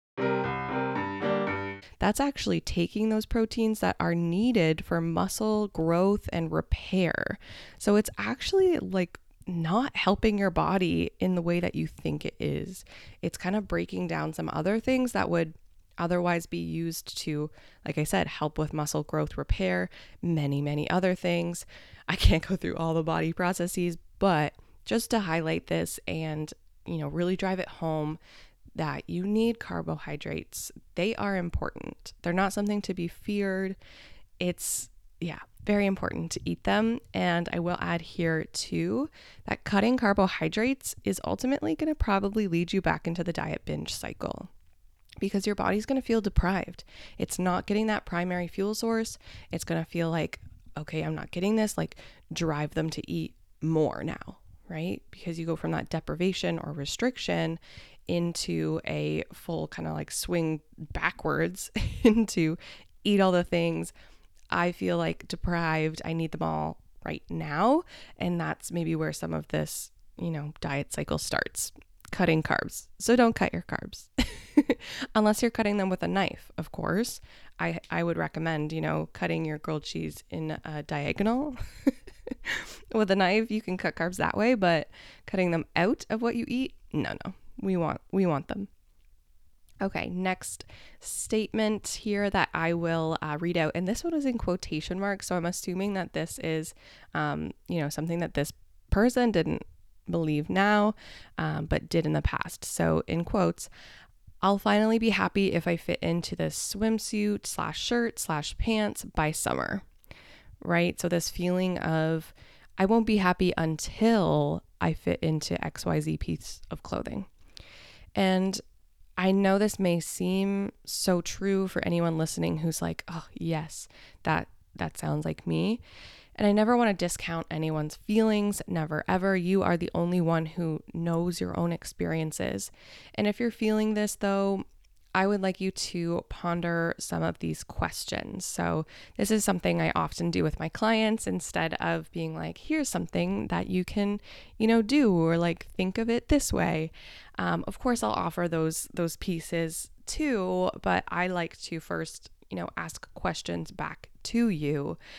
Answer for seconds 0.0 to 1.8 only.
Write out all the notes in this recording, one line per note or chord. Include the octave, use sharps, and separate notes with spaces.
C3 G3 C4 A#4
C2
C3 G3 C4 A#4
G2
D3 G3 A#3 D4
G2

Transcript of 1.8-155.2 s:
that's actually taking those proteins that are needed for muscle growth and repair. So it's actually like not helping your body in the way that you think it is. It's kind of breaking down some other things that would otherwise be used to, like I said, help with muscle growth repair, many, many other things. I can't go through all the body processes, but just to highlight this and you know, really drive it home that you need carbohydrates. They are important. They're not something to be feared. It's, yeah, very important to eat them. And I will add here too that cutting carbohydrates is ultimately going to probably lead you back into the diet binge cycle because your body's going to feel deprived. It's not getting that primary fuel source. It's going to feel like, okay, I'm not getting this. Like, drive them to eat more now right? Because you go from that deprivation or restriction into a full kind of like swing backwards into eat all the things. I feel like deprived. I need them all right now. And that's maybe where some of this, you know, diet cycle starts cutting carbs. So don't cut your carbs. Unless you're cutting them with a knife, of course. I I would recommend, you know, cutting your grilled cheese in a diagonal with a knife. You can cut carbs that way, but cutting them out of what you eat, no, no. We want we want them. Okay, next statement here that I will uh, read out, and this one is in quotation marks, so I'm assuming that this is, um, you know, something that this person didn't believe now, um, but did in the past. So, in quotes, I'll finally be happy if I fit into this swimsuit slash shirt slash pants by summer, right? So, this feeling of I won't be happy until I fit into XYZ piece of clothing. And I know this may seem so true for anyone listening who's like, "Oh, yes, that that sounds like me." And I never want to discount anyone's feelings, never ever. You are the only one who knows your own experiences. And if you're feeling this though, I would like you to ponder some of these questions. So, this is something I often do with my clients instead of being like, here's something that you can, you know, do or like think of it this way. Um, of course, I'll offer those those pieces too, but I like to first, you know, ask questions back to you,